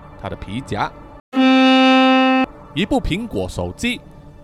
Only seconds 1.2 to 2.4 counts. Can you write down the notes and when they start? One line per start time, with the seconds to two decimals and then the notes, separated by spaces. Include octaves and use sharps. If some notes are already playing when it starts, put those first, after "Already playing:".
1.36 C4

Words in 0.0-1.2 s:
她的皮夹、